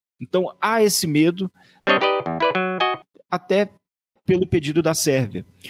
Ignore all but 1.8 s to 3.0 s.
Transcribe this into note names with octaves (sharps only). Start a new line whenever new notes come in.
G3 C4 D4 C#5 D#5
D#4 G4 B4 D5 D#5
E2
E4 B4 D5
F#3
F#4 D#5 G#5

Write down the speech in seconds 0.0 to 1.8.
Então há esse medo,